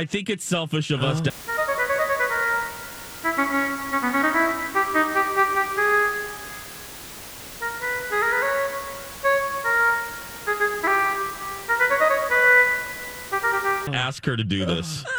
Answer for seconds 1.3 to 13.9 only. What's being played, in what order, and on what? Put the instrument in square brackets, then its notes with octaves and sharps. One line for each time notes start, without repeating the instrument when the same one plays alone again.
[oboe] A#4
D#5
C#5
B4
C#5
D#5
C#5
B4
A#4
E4
C#4
C#4
C#4
B3
C#4
D#4
E4
G4
D#4
G4
G4
G4
G#4
A#4
B4
G#4
A#4
B4
C#5
C#5
A#4
G#4
G#4
E4
G4
A#4
B4
C#5
D#5
C#5
B4
G4
A#4
G4
G4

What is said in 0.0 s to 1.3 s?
think it's selfish of us to